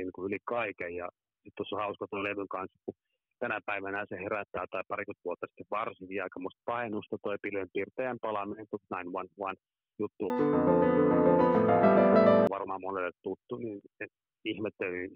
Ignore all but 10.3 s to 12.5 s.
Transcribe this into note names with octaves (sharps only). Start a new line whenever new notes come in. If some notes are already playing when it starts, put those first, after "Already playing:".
Already playing: B3 A5
D3
F2
F3
B3
D3
F2
F3
B3 B5
A2
A1 F5
G3 E5
B3 D5
A2 E5
D5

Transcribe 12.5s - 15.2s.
varmaan monelle tuttu, niin ihmettelin